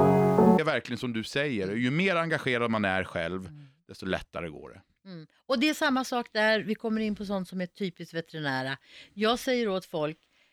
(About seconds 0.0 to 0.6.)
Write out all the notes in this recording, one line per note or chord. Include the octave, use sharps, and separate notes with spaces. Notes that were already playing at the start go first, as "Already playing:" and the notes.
Already playing: F#2 C#3 F#3 G#4
F#3 A3